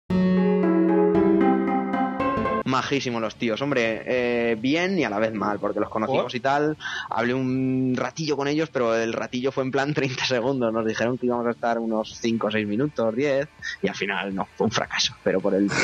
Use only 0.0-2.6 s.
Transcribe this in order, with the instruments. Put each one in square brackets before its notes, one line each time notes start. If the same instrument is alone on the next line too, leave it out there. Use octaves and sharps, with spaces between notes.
[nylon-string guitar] F#3 [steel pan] A3
[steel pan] G#4
E4
G#4
[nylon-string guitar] G3 [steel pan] E4
[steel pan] C4
C4
C4
[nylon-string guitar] C#4 [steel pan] C5
[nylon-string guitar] A3
[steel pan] C5